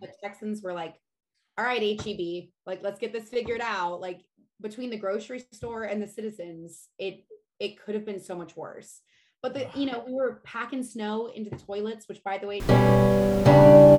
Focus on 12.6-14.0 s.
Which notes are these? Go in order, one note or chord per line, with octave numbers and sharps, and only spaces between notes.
B2 G3 C#4
E2 C#3 G3 D4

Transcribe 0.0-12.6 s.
But Texans were like, all right, HEB, like let's get this figured out. Like between the grocery store and the citizens, it it could have been so much worse. But the, you know, we were packing snow into the toilets, which by the way,